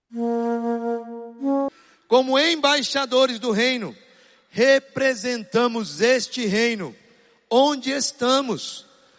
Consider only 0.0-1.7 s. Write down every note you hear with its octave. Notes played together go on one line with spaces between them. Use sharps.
A#3
C#4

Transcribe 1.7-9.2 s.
Como embaixadores do reino, representamos este reino onde estamos,